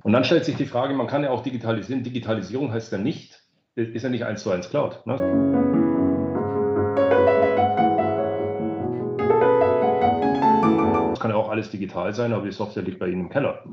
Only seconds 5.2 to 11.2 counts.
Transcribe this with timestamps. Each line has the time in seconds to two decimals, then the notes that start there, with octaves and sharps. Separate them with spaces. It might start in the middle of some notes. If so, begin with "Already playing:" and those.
Already playing: F#2 E3 C#5
5.33 C#3
5.53 B3
5.73 E3
5.95 F#2
6.15 C#3
6.35 G#2
6.55 G#3
6.76 G#2
6.96 C#4 C#5
7.11 B4
7.17 G#2
7.27 E5
7.37 G#3
7.42 E5
7.57 G#2 F#5
7.77 E3 F#5
7.98 G#2 E5
8.18 G#3 C#5
8.39 G#2
8.59 E3
8.80 B2
9.00 G#3
9.19 B2 G#4
9.30 A4
9.40 C#4 B4
9.61 B2 E5
9.82 G#3 F#5
10.01 E2 F#5
10.22 C#3 G#5
10.35 G#5
10.42 A3 A5
10.63 E3 D6
10.78 E2 D6
10.94 D6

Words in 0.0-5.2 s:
Und dann stellt sich die Frage, man kann ja auch digitalisieren. Digitalisierung heißt ja nicht, ist ja nicht eins zu eins Cloud. Es ne?